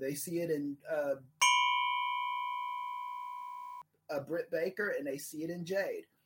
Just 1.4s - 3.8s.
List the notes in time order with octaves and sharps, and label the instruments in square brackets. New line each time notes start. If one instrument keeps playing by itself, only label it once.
[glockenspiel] B5 C6 C#7 D7 F#7 G7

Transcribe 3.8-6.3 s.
uh, Britt Baker and they see it in Jade.